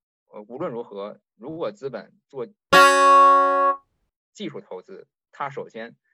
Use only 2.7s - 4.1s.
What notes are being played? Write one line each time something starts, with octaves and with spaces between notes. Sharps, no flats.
C#4 F#4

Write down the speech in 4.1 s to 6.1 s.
技术投资，它首先